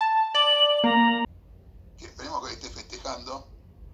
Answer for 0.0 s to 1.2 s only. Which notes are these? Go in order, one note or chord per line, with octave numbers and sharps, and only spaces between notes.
A5
D5 F#7
A#3 A#5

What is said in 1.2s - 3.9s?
que esperemos que esté festejando,